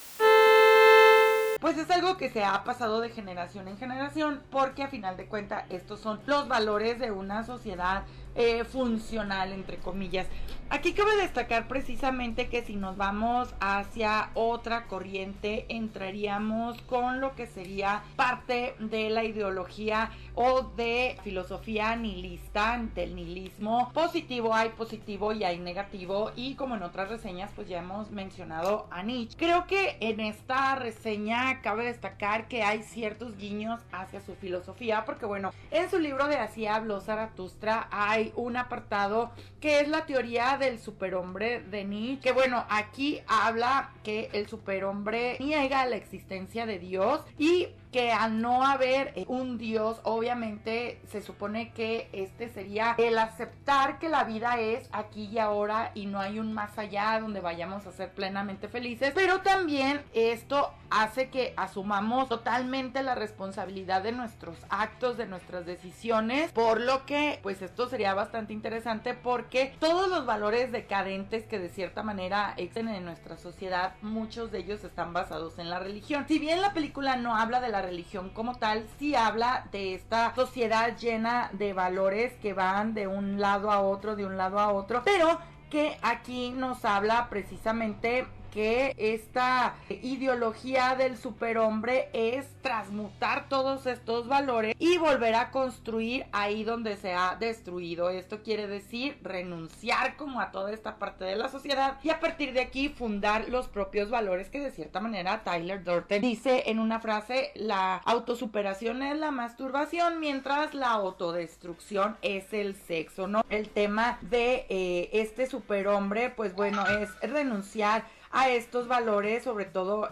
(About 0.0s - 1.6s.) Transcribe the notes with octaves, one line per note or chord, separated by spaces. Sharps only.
A4 C5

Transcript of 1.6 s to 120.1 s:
Pues es algo que se ha pasado de generación en generación porque a final de cuentas estos son los valores de una sociedad eh, funcional, entre comillas. Aquí cabe destacar precisamente que si nos vamos hacia otra corriente, entraríamos con lo que sería parte de la ideología o de filosofía nihilista, del nihilismo. Positivo hay positivo y hay negativo y como en otras reseñas pues ya hemos mencionado a Nietzsche. Creo que en esta reseña cabe destacar que hay ciertos guiños hacia su filosofía porque bueno, en su libro de Así habló Zaratustra hay un apartado que es la teoría del superhombre de Nietzsche, que bueno, aquí habla que el superhombre niega la existencia de Dios y que al no haber eh, un Dios, obviamente se supone que este sería el aceptar que la vida es aquí y ahora y no hay un más allá donde vayamos a ser plenamente felices, pero también esto hace que asumamos totalmente la responsabilidad de nuestros actos, de nuestras decisiones, por lo que pues esto sería bastante interesante porque todos los valores decadentes que de cierta manera existen en nuestra sociedad, muchos de ellos están basados en la religión. Si bien la película no habla de religión como tal, sí habla de esta sociedad llena de valores que van de un lado a otro, de un lado a otro, pero que aquí nos habla precisamente que esta ideología del superhombre es transmutar todos estos valores y volver a construir ahí donde se ha destruido. Esto quiere decir renunciar como a toda esta parte de la sociedad y a partir de aquí fundar los propios valores que de cierta manera Tyler Durden dice en una frase la autosuperación es la masturbación mientras la autodestrucción es el sexo, ¿no? El tema de eh, este superhombre pues bueno es renunciar a estos valores, sobre todo